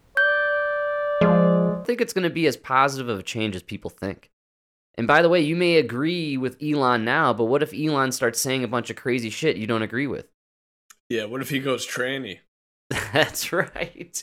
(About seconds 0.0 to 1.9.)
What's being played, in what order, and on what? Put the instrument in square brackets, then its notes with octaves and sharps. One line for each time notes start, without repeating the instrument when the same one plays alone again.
[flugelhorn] D5 [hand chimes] G6
[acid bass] F3 [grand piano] G#3